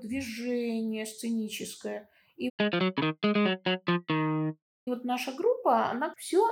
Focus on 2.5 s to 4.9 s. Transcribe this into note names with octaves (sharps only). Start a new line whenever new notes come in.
G#3
F3
F#3
C#3
D#3
G#3
G#3
F#3
F#3
F3
D#3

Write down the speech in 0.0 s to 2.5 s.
движение сценическое. И